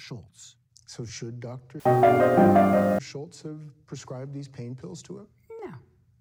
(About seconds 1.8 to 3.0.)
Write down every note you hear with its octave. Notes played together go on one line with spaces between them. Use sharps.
B2 D#5 G5
D5 F5
C5 D#5
G2 F3 D#5 G5
D5 F5
C5 D#5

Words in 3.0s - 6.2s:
Schultz have prescribed these pain pills to him? No.